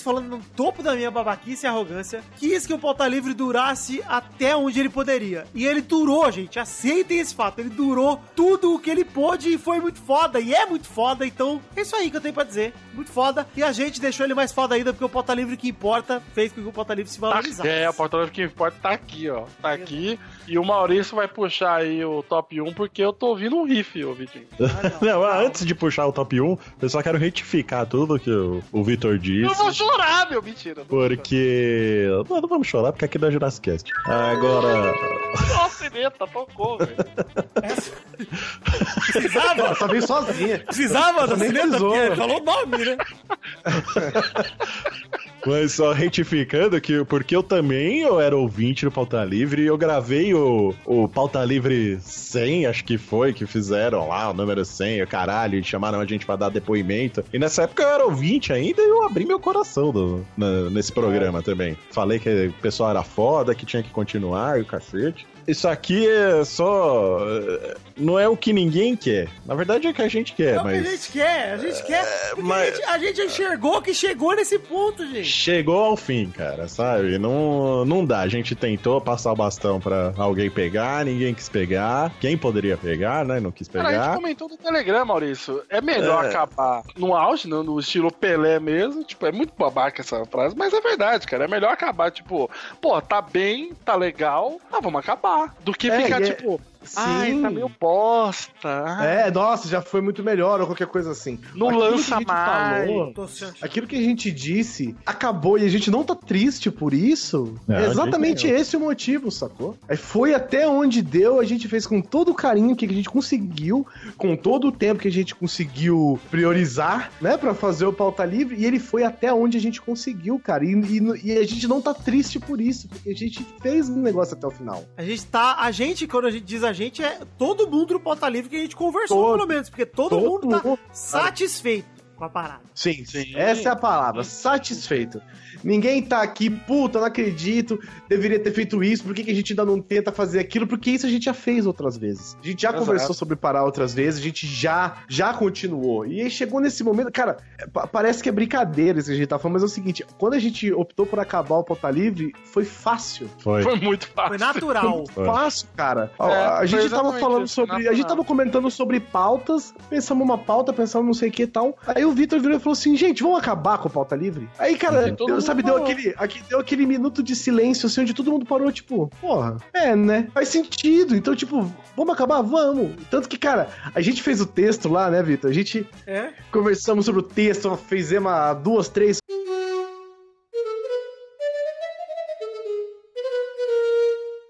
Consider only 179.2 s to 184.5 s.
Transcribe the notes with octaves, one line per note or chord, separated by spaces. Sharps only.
G4
F#4
A#4
A4
C5
B4
D5
D5
D#5
E5
F5
D#5
E5
D#5
A4
A4
G#4
B4
C5
B4
B4
A#4